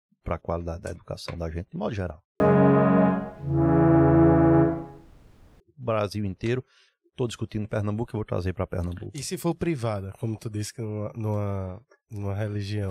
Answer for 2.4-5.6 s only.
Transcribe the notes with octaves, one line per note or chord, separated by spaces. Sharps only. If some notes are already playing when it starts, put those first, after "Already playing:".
Already playing: F#2 C#3 G#3
E2 C#3 E3